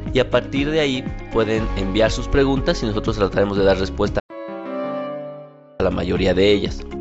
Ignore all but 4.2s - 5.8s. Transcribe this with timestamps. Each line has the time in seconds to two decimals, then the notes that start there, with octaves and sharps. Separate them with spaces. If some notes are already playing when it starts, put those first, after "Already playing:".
4.30 E4 C#5
4.48 G3
4.65 C4 D5
4.84 D3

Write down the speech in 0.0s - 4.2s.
Y a partir de ahí pueden enviar sus preguntas y nosotros trataremos de dar respuesta